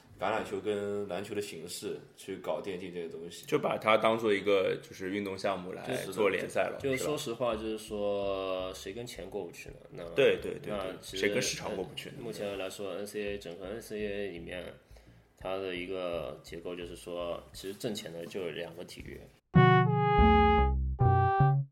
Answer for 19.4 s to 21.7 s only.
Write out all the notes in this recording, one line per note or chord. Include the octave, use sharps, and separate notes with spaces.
B2 D3 F3 F#4
G#4
B1 E2 A3
C2
F#2 B2 G4
C#3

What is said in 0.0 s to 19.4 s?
橄榄球跟篮球的形式去搞电竞这些东西，就把它当做一个就是运动项目来做联赛了。就是说实话，就是说谁跟钱过不去呢？那对对对，那谁跟市场过不去？目前来说，NCAA 整个 NCAA 里面。它的一个结构就是说，其实挣钱的就有两个体育，